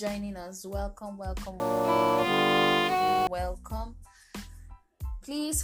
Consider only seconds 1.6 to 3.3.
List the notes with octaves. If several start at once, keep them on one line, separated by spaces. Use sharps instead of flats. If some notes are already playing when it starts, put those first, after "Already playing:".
Already playing: A#2 F#3 A#3 D4
E4
D3 G3 B3 F4
G#2 D#3 G3 F#4